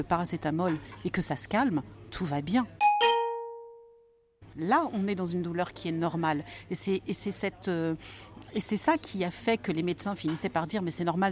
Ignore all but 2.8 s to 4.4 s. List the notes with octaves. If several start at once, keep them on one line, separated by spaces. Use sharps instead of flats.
G#5
A#4 A#5 A#6 D#7 G7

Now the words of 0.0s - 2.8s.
paracétamol et que ça se calme, tout va bien.